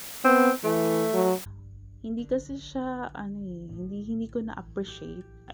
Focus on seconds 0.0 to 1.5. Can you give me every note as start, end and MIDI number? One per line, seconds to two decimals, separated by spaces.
0.25 0.50 59
0.25 0.52 60
0.64 1.07 52
0.64 1.32 57
1.14 1.33 54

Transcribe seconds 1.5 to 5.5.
hindi kasi siya, ano eh, hindi, hindi ko na-appreciate.